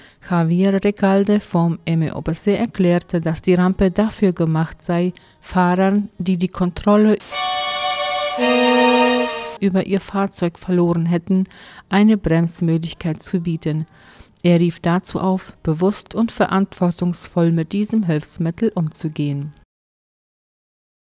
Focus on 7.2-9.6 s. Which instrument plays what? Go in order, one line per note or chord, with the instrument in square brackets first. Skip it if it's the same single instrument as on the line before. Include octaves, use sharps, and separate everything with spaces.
[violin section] D5 F#5 C#6
[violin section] A#3 D#5 A#5 [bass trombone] B3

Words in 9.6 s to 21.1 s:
über ihr Fahrzeug verloren hätten, eine Bremsmöglichkeit zu bieten. Er rief dazu auf, bewusst und verantwortungsvoll mit diesem Hilfsmittel umzugehen.